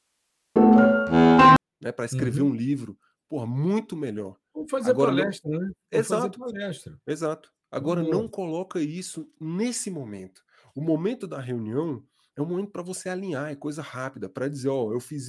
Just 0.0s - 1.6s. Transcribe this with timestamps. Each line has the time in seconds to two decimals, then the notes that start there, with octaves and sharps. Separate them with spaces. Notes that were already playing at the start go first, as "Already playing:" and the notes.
0.56 A3 B3 A4
0.75 C#5 F6
1.09 E2
1.39 D#2 C4 C6 E7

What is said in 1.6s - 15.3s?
né? para escrever uhum. um livro. Porra, muito melhor. Vou fazer Agora, palestra, não... né? Vou exato. palestra. Exato. Agora, uhum. não coloca isso nesse momento. O momento da reunião é um momento para você alinhar, é coisa rápida, para dizer, ó, oh, eu fiz